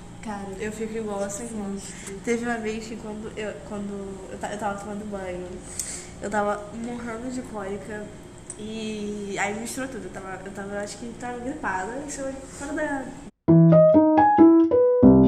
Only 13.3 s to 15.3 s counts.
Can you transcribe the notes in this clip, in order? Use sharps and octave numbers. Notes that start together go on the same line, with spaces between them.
E3
D#5
D#4
G#5
E4
B4
C2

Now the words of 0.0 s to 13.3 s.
Cara, Eu fico igual a. Teve uma vez que quando eu, quando eu, eu tava tomando banho, eu tava morrendo de cólica e aí misturou tudo. Eu tava, eu tava acho que tava gripada, isso foi fora da,